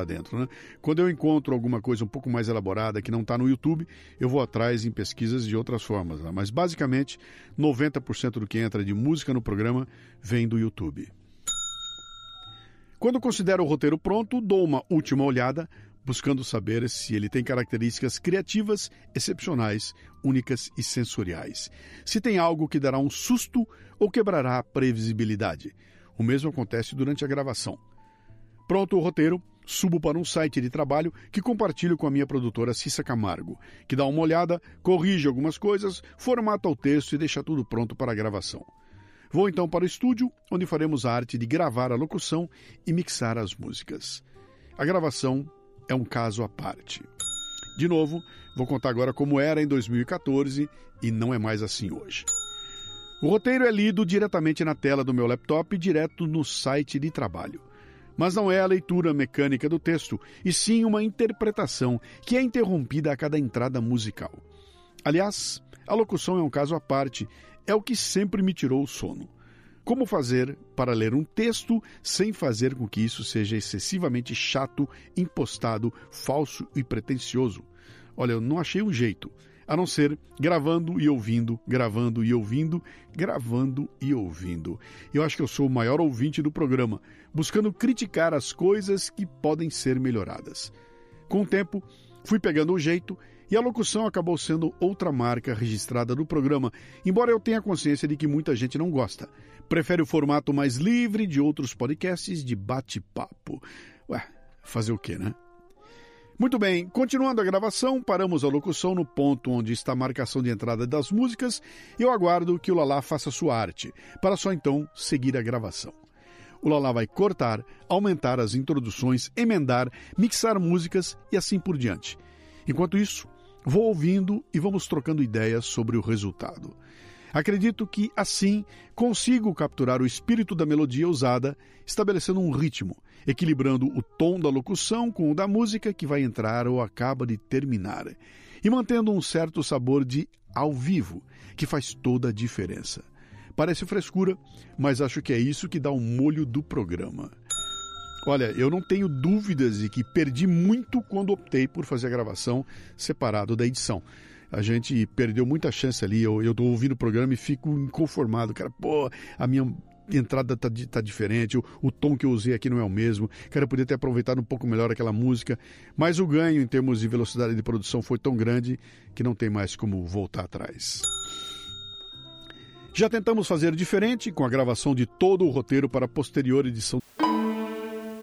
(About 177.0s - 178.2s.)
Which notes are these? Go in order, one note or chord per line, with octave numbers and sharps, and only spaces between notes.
A3 D#4 B5